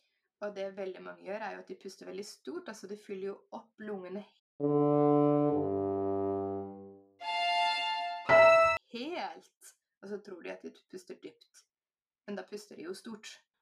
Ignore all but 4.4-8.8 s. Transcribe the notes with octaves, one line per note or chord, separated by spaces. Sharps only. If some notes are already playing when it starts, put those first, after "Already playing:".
D3
G2
F5 A5
E5 A#5 E6 B6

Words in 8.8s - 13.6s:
helt. Og så tror de at de puster dypt. Men da puster de jo stort.